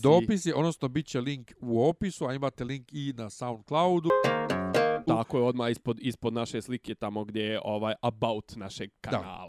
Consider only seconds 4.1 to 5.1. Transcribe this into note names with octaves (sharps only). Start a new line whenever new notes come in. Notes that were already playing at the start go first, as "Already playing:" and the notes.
Already playing: G#4 C5
D#3 A#3
F#2
D#3 A#3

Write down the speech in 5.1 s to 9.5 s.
Tako je odmah ispod, ispod naše slike tamo gdje je ovaj about našeg kanala.